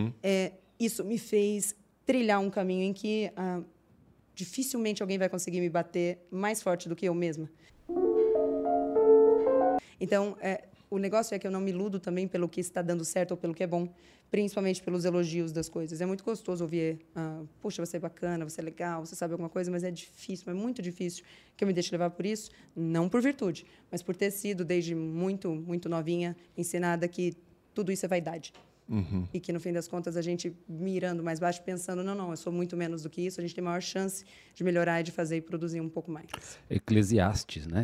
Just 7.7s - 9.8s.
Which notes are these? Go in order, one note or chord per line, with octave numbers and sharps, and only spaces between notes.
F4
F#4
A4
D#5
F5
A4
A#4
C5
F#5